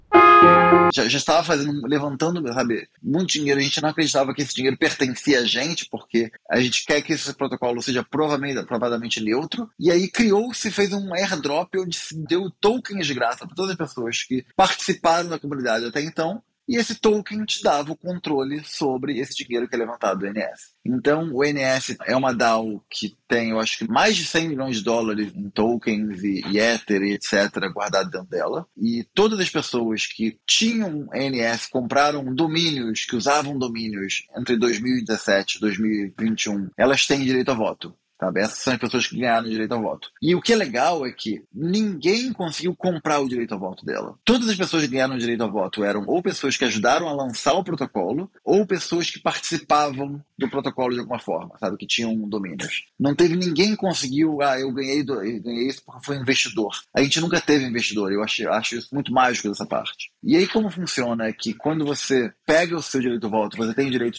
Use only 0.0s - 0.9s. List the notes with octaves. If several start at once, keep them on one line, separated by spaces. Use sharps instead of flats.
F4 G#4
F3
G#4
F4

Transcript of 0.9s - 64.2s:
já, já estava fazendo, levantando, sabe, muito dinheiro. A gente não acreditava que esse dinheiro pertencia a gente, porque a gente quer que esse protocolo seja provavelmente, provavelmente neutro. E aí criou-se, fez um airdrop onde se deu tokens de graça para todas as pessoas que participaram da comunidade até então e esse token te dava o controle sobre esse dinheiro que é levantado do INS. Então, o INS é uma DAO que tem, eu acho que mais de 100 milhões de dólares em tokens e, e Ether e etc. guardado dentro dela. E todas as pessoas que tinham INS, compraram domínios, que usavam domínios entre 2017 e 2021, elas têm direito a voto. Sabe? Essas são as pessoas que ganharam o direito ao voto. E o que é legal é que ninguém conseguiu comprar o direito ao voto dela. Todas as pessoas que ganharam o direito ao voto eram ou pessoas que ajudaram a lançar o protocolo, ou pessoas que participavam do protocolo de alguma forma, sabe? Que tinham domínios. Não teve ninguém que conseguiu, ah, eu ganhei, do, eu ganhei isso porque foi investidor. A gente nunca teve investidor. Eu acho, acho isso muito mágico dessa parte. E aí como funciona é que quando você pega o seu direito ao voto, você tem o direito